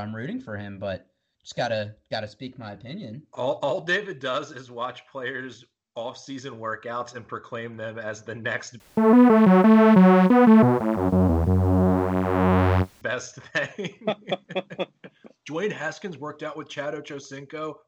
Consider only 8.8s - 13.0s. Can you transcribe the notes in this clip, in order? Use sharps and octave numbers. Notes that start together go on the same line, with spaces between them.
A3
B3
A3
F#3
A3
F#3
B3
A3
B2
A2
F#2
F#2
E2
F#2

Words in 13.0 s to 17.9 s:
best thing. Dwayne Haskins worked out with Chad Ochocinco.